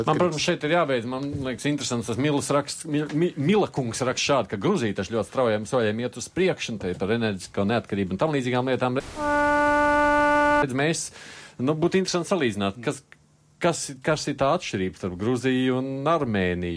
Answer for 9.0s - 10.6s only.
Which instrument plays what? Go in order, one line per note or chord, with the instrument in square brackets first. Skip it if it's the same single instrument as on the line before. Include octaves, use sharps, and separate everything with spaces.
[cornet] D4